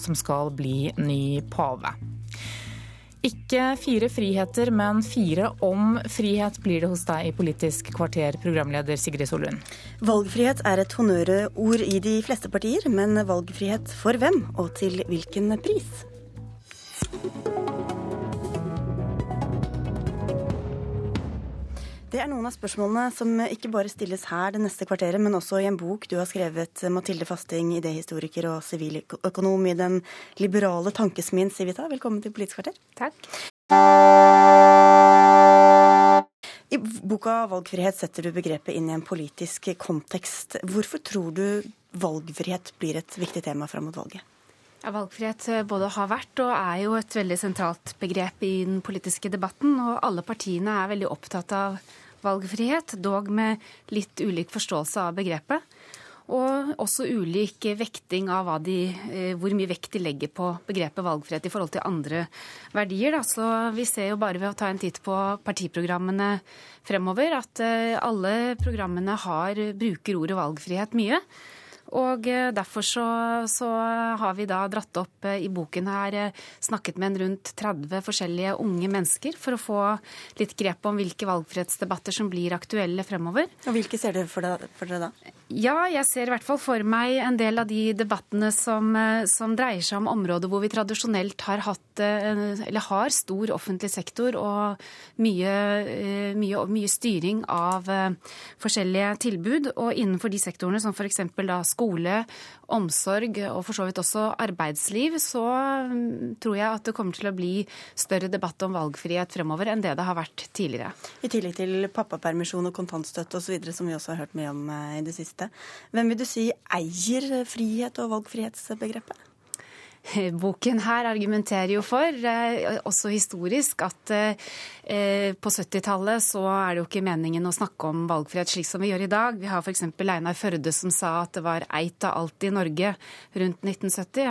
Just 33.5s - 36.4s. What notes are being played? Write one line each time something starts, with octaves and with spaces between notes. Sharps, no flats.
G3 D4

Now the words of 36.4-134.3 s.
I boka Valgfrihet setter du begrepet inn i en politisk kontekst. Hvorfor tror du valgfrihet blir et viktig tema fram mot valget? Ja, valgfrihet både har vært og er jo et veldig sentralt begrep i den politiske debatten. Og alle partiene er veldig opptatt av valgfrihet, dog med litt ulik forståelse av begrepet. Og også ulik vekting av de, eh, hvor mye vekt de legger på begrepet valgfrihet i forhold til andre verdier. Da. Så vi ser jo bare ved å ta en titt på partiprogrammene fremover at eh, alle programmene har, bruker ordet valgfrihet mye. Og eh, derfor så, så, har vi da dratt opp eh, i boken her eh, snakket med en rundt 30 forskjellige unge mennesker for å få litt grep om hvilke valgfrihetsdebatter som blir aktuelle fremover. Og Hvilke ser dere for dere, for dere da? Ja, jeg ser i hvert fall for meg en del av de debattene som, som dreier seg om områder hvor vi tradisjonelt har hatt eller har stor offentlig sektor og mye, mye, mye styring av forskjellige tilbud. Og innenfor de sektorene som f.eks. da skole, omsorg og for så vidt også arbeidsliv, så mm, tror jeg at det kommer til å bli større debatt om valgfrihet fremover enn det det har vært tidligere. I tillegg til pappapermisjon og kontantstøtte osv., som vi også har hørt mye om eh, i det siste. Hvem vil du si eier frihet og valgfrihetsbegrepet? Boken her argumenterer jo for, eh, også historisk, at eh, på 70-tallet så er det jo ikke meningen å snakke om valgfrihet slik som vi gjør i dag. Vi har f.eks. Einar Førde som sa at det var eit av alt i Norge rundt 1970.